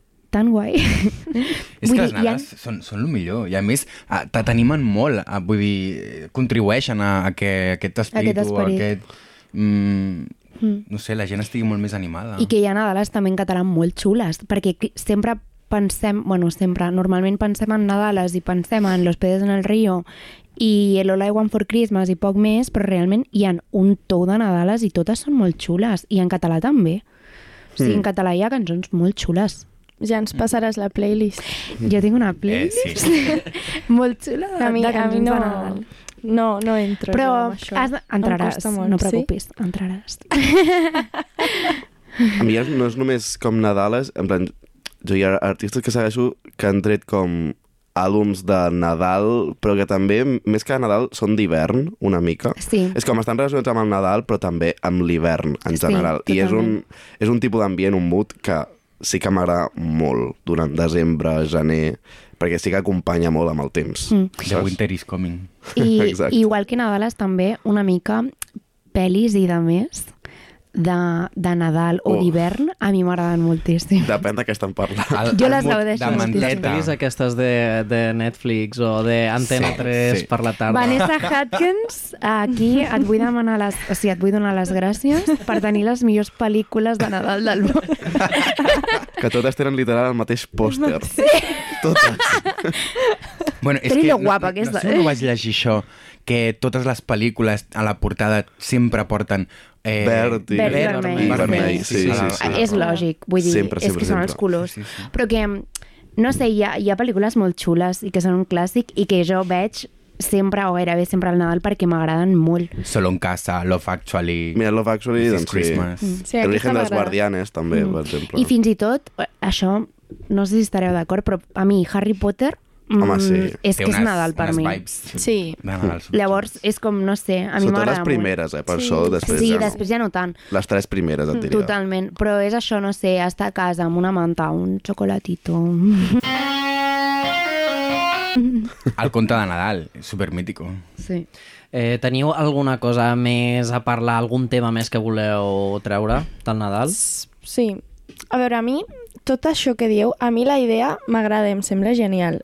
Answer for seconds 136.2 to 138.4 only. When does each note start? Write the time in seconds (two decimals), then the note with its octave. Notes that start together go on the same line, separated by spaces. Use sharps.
136.23 C4
136.35 C#4
137.24 F4
137.45 D#4
137.67 C#4
137.89 F4
138.12 F#4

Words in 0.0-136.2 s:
tan guai. És que les Nadales són, són el millor i a més ah, t'animen molt, ah, vull dir, contribueixen a, a que aquest espíritu, Aquest esperit. a aquest... Mm, Mm. no sé, la gent estigui molt més animada. I que hi ha Nadales també en català molt xules, perquè sempre pensem, bueno, sempre, normalment pensem en Nadales i pensem en Los Pedes en el Río i el All I Want for Christmas i poc més, però realment hi ha un tou de Nadales i totes són molt xules, i en català també. O sigui, Mm. en català hi ha cançons molt xules. Ja ens passaràs la playlist. Jo tinc una playlist sí. molt xula A mi, de a mi cançons no, de Nadal. no, no entro Però això. has, entraràs, molt, no sí? preocupis, entraràs. A mi no és només com Nadales, en plan, jo hi ha artistes que segueixo que han tret com àlbums de Nadal, però que també, més que Nadal, són d'hivern, una mica. Sí. És com estan relacionats amb el Nadal, però també amb l'hivern, en Sí, general. I és un, totalment. és un tipus d'ambient, un mood, que sí que m'agrada molt durant desembre, gener, perquè sí que acompanya molt amb el temps. Mm. The winter is coming. I igual que Nadales també una mica pel·lis i de més de, de Nadal o Oh. d'hivern a mi m'agraden moltíssim. Depèn de què estan parlant. El, Jo les gaudeixo de moltíssim. Les manteta. pel·lis aquestes de, de Netflix o de Antena Sí, 3 sí. per la tarda. Vanessa Hudgens, aquí et vull demanar les, o sigui, et vull donar les gràcies per tenir les millors pel·lícules de Nadal del món. Que totes tenen literal el mateix pòster. Sí. Totes. Bueno, és Teni que lo guapa no, que és, no sé eh? on ho vaig llegir això, que totes les pel·lícules a la portada sempre porten... Eh, Verd i- Verd i vermell. i vermell, sí, sí, sí. És lògic, vull dir, Sempre, és sempre, que són sempre. els colors. Sí, sí. Però que, no sé, hi ha, hi ha pel·lícules molt xules i que són un clàssic i que jo veig sempre o gairebé sempre al Nadal perquè m'agraden molt. Solo en casa, Love Actually... Mira, Love Actually, doncs sí. Christmas. Mm. Sí, El origen dels guardianes, també, Mm. per exemple. I fins i tot, eh, això, no sé si estareu d'acord, però a mi Harry Potter Home, sí. és Té que és unes- Nadal per mi. vibes Sí. Nadal. Llavors, és com, no sé, a mi m'agrada les primeres, eh? Per Sí. això després Sí, ja no. després ja no tant. Les tres primeres, et diria. Totalment, però és això, no sé, estar a casa amb una manta, un xocolatito...